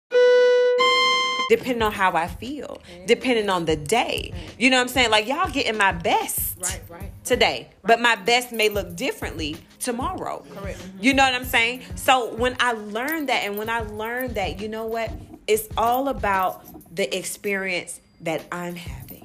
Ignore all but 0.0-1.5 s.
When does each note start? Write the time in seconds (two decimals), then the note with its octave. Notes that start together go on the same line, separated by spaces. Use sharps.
0.12 B4
0.79 C6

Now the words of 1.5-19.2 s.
depending on how I feel, yeah. depending on the day. Right. You know what I'm saying? Like y'all getting my best right, right, today, but my best may look differently tomorrow. Correct. Mm-hmm. You know what I'm saying? So when I learned that, and when I learned that, you know what? It's all about the experience that I'm having.